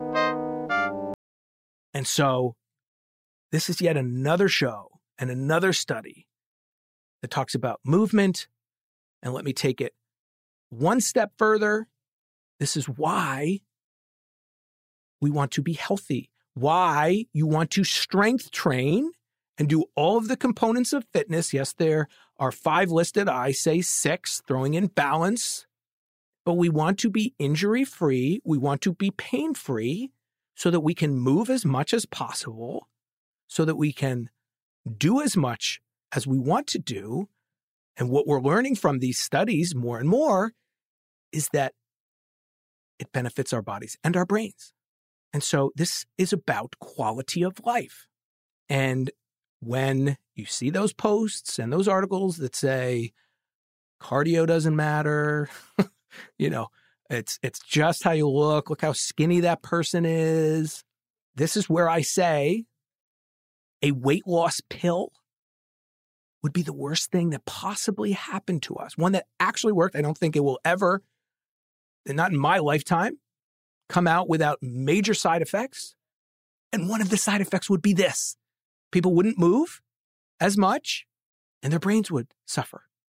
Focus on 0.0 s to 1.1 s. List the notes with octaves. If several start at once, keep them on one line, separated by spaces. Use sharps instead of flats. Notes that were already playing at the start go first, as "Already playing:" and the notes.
Already playing: D#3 B3 D#4
C5 D#5
G#2 G3 D4 D5 F5